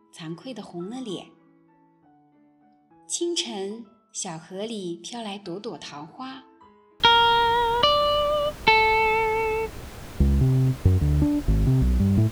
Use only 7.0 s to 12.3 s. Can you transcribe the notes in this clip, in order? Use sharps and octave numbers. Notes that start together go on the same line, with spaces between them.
A#4
D5
A4
C#2
C3
F#2
D2
D4
G#1
C3
B1
G2
A2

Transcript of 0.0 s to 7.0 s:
惭愧的红了脸。清晨，小河里飘来朵朵桃花，